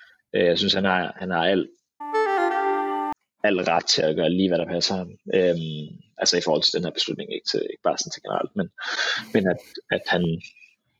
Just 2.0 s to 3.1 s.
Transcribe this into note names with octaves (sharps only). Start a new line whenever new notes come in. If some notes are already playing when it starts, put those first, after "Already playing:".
Already playing: D4
A4
G4
D4 F4
G4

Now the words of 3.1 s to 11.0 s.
al ret til at gøre lige, hvad der passer ham. Øhm, altså i forhold til den her beslutning, ikke, til, ikke bare sådan til generelt, men, men at, at han,